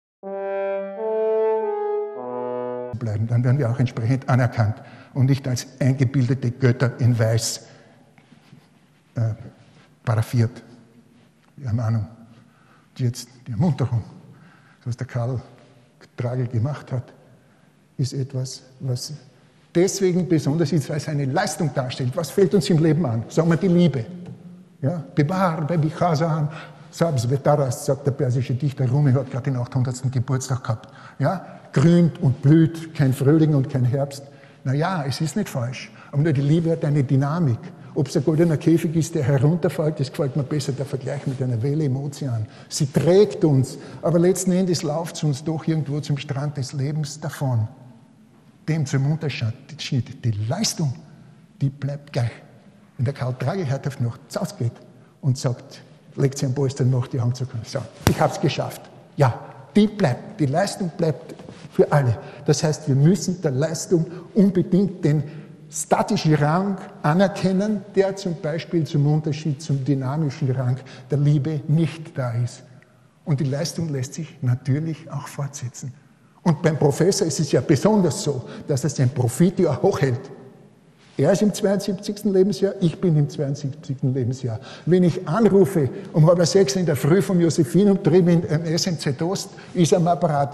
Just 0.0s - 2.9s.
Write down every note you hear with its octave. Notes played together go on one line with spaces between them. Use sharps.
G3
A3
G#4
B2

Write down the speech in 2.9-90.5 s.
bleiben. Dann werden wir auch entsprechend anerkannt und nicht als eingebildete Götter in Weiß äh, paraffiert. Die Ermahnung, jetzt die Ermunterung, was der Karl Tragel gemacht hat, ist etwas, was deswegen besonders ist, weil es eine Leistung darstellt. Was fällt uns im Leben an? Sagen wir die Liebe. Ja? Bewahr, Baby Khazan, Sabs Vetaras, sagt der persische Dichter Rumi, hat gerade den 800. Geburtstag gehabt. Ja? Grünt und blüht, kein Frühling und kein Herbst. Naja, es ist nicht falsch. Aber nur die Liebe hat eine Dynamik. Ob es ein goldener Käfig ist, der herunterfällt, das gefällt mir besser, der Vergleich mit einer Welle im Ozean. Sie trägt uns, aber letzten Endes läuft es uns doch irgendwo zum Strand des Lebens davon. Dem zum Unterschied, die Leistung, die bleibt gleich. Wenn der Karl Trageherrschaft noch ausgeht und sagt, legt sie ein Polster noch die Hand zu können, so, ich habe es geschafft. Ja, die bleibt, die Leistung bleibt für alle. Das heißt, wir müssen der Leistung unbedingt den statischen Rang anerkennen, der zum Beispiel zum Unterschied zum dynamischen Rang der Liebe nicht da ist. Und die Leistung lässt sich natürlich auch fortsetzen. Und beim Professor ist es ja besonders so, dass er sein Profit ja hochhält. Er ist im 72. Lebensjahr, ich bin im 72. Lebensjahr. Wenn ich anrufe um halb sechs in der Früh vom Josephinum drüben im SMZ Ost, ist er am Apparat.